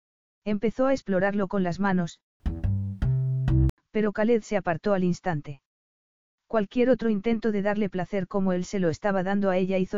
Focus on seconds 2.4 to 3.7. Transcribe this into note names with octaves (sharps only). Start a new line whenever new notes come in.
E2
G2
C3
C2